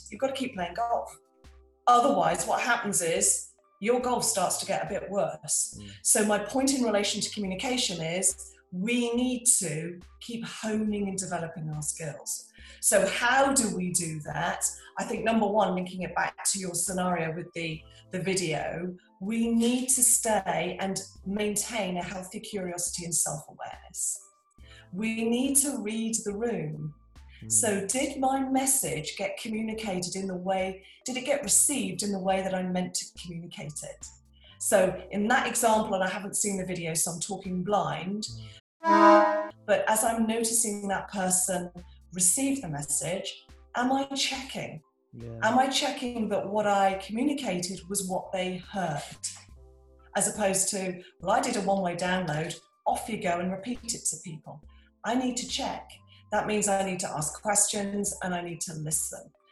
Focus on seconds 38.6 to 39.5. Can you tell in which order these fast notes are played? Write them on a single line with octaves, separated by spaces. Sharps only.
E4 G#3 D#4